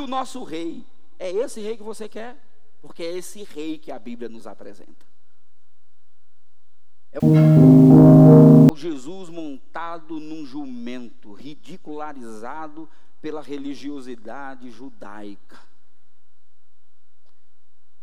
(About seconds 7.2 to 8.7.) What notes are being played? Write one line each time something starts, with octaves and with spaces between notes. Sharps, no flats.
D#3
C3
D#3
A#3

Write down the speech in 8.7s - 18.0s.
o Jesus montado num jumento, ridicularizado pela religiosidade judaica.